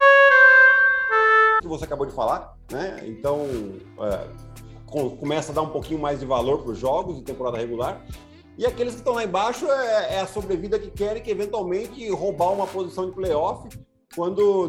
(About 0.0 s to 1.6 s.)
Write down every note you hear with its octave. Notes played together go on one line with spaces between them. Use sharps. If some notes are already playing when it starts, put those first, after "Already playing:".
Already playing: C#5
C5
A4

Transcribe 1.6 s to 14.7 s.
que você acabou de falar. Né? Então. Uh, começa a dar um pouquinho mais de valor para os jogos de temporada regular. E aqueles que estão lá embaixo é, é, a sobrevida que querem que eventualmente roubar uma posição de playoff, quando